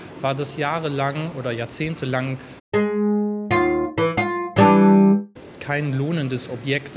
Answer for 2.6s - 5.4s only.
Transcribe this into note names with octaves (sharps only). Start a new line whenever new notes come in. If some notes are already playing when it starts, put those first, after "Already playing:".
G#3
D#2 F4
E3
F4
E3 G3 D4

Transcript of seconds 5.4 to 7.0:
kein lohnendes Objekt.